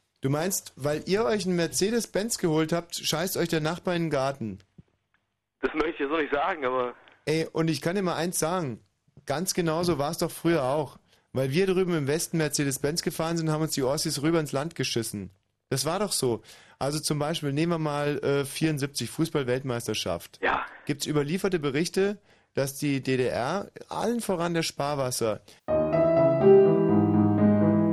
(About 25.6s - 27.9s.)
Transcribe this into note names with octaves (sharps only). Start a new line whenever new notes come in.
D#2 D#5
E3 E5
C#3 E5
G#3 G4
E3
G#2
G#2
G#3
E3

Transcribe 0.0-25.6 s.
Du meinst, weil ihr euch einen Mercedes-Benz geholt habt, scheißt euch der Nachbar in den Garten. Das möchte ich ja so nicht sagen, aber Ey, und ich kann dir mal eins sagen. Ganz genauso war es doch früher auch. Weil wir drüben im Westen Mercedes-Benz gefahren sind, haben uns die Ossis rüber ins Land geschissen. Das war doch so. Also zum Beispiel, nehmen wir mal äh, 74 Fußball-Weltmeisterschaft. Ja. Gibt's überlieferte Berichte, dass die DDR, allen voran der Sparwasser,